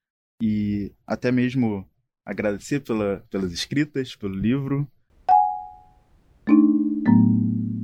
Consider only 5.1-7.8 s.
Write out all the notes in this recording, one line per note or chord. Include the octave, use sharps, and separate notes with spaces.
F#5 G#5
A3 D4 D#4
A2 F#3 A3 B3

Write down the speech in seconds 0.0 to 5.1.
e até mesmo agradecer pela, pelas escritas, pelo livro,